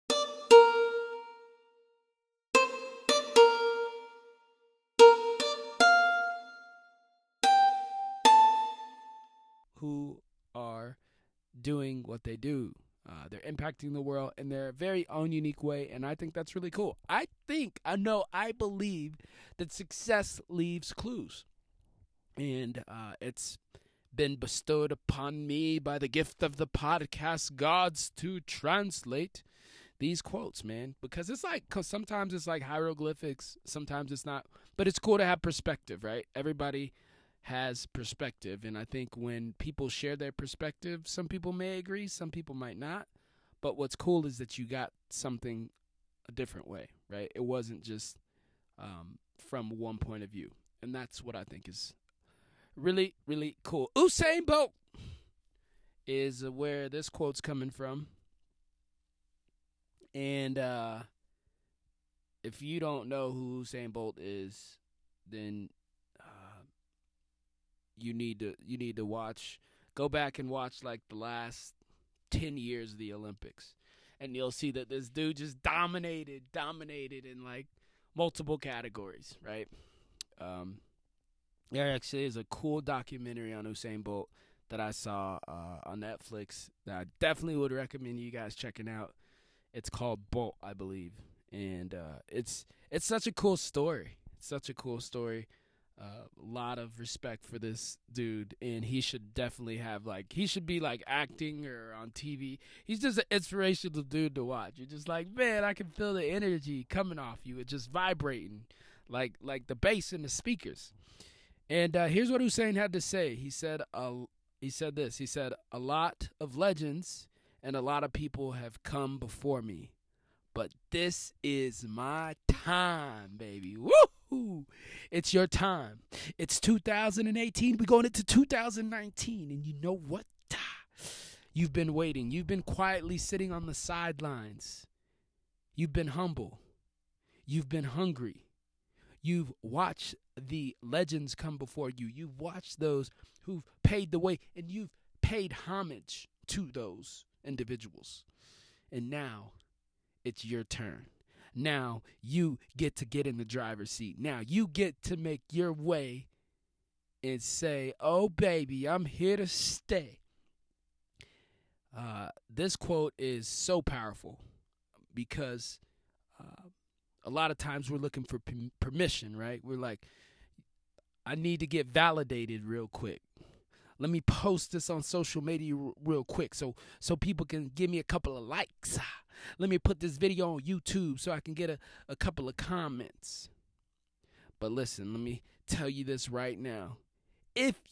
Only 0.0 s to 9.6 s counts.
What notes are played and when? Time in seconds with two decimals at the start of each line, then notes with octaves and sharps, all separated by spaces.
0.10 D5
0.51 A#4
2.55 C5
3.09 D5
3.36 A#4
4.99 A#4
5.40 D5
5.80 F5
7.43 G5
8.25 A5